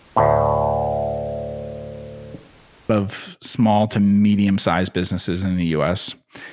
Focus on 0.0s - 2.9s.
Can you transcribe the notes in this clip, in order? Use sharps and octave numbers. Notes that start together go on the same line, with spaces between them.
D2 A2